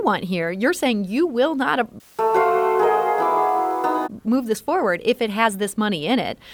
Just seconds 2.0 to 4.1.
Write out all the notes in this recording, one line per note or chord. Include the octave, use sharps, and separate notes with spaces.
A3
F#4 C5 F5
G#4 A#4 D#5
B3 E4 D6
B3 D#4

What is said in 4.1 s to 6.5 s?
move this forward if it has this money in it.